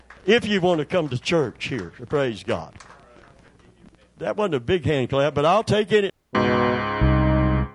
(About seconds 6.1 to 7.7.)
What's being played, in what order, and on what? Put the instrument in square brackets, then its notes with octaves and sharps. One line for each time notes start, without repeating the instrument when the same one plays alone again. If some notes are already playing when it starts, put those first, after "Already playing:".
[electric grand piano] C#2 G#2 [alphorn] B2
[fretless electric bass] C2 [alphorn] D#4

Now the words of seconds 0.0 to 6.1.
If you want to come to church here, praise God. That wasn't a big hand clap, but I'll take it.